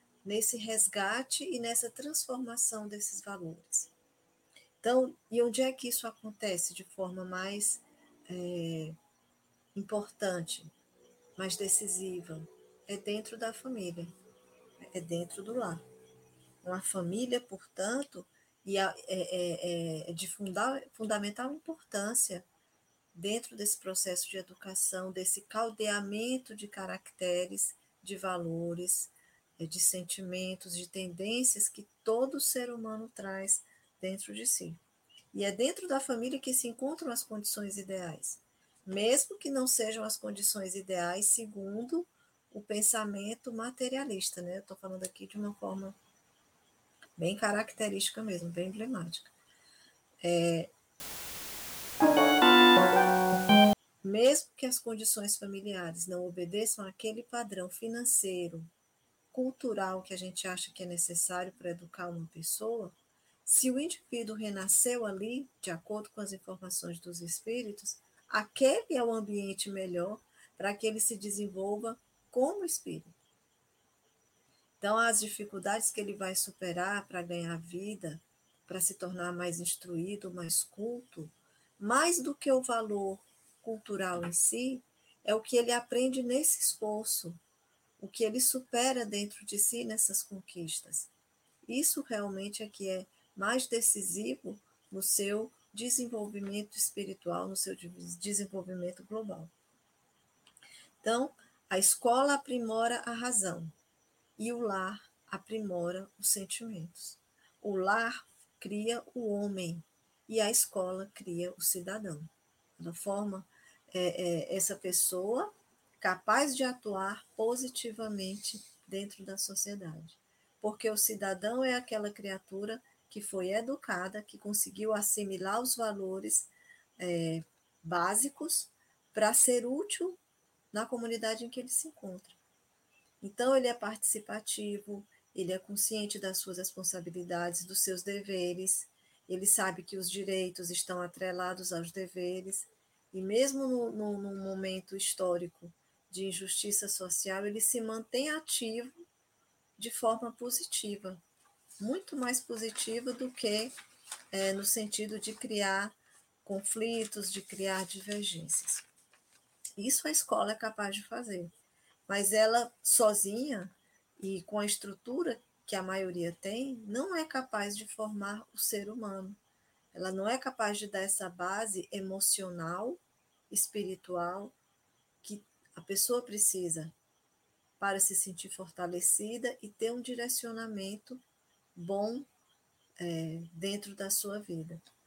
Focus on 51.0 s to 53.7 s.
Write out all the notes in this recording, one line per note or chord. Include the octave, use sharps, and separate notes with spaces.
D4 D#4 G#5
A4 C#5 F5 F#5
B3 F4 A5
F#3 C#5 F5
B4 G5
G#3 G5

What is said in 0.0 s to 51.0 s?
nesse resgate e nessa transformação desses valores. Então, e onde é que isso acontece de forma mais é, importante, mais decisiva? é dentro da família, é dentro do lar. Uma família, portanto, e é, é, é, de fundamental importância dentro desse processo de educação, desse caldeamento de caracteres, de valores, é, de sentimentos, de tendências que todo ser humano traz dentro de si. E é dentro da família que se encontram as condições ideais, mesmo que não sejam as condições ideais segundo o pensamento materialista, né? Eu estou falando aqui de uma forma bem característica mesmo, bem emblemática. É,